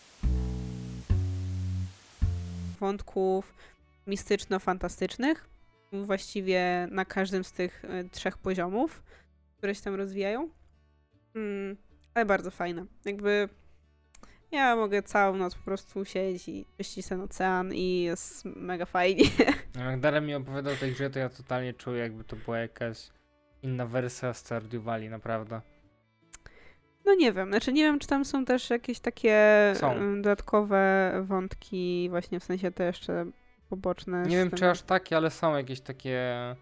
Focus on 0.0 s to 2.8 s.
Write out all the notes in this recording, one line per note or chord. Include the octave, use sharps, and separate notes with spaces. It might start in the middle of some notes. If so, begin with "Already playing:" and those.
B1
F#2
F2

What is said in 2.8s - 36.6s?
wątków mistyczno-fantastycznych, właściwie na każdym z tych e, trzech poziomów, które się tam rozwijają. Mm, ale bardzo fajne. Jakby ja mogę całą noc po prostu siedzieć i czyścić ten ocean i jest mega fajnie. Jak Darem mi opowiadał tej grze, to ja totalnie czuję, jakby to była jakaś inna wersja Stardew Valley, naprawdę. No nie wiem, znaczy nie wiem, czy tam są też jakieś takie są. dodatkowe wątki, właśnie w sensie te jeszcze poboczne. Nie wiem, czy aż takie, ale są jakieś takie